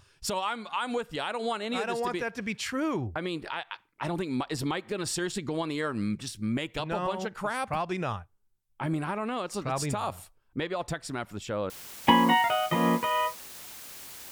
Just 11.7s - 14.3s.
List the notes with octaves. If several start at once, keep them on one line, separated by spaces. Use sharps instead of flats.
F3 A#3 C#4 G#5 B5
F#5 A#5
F5
D#5 F#5
F3 A#3 C#4 B4 D#5
B4 D#5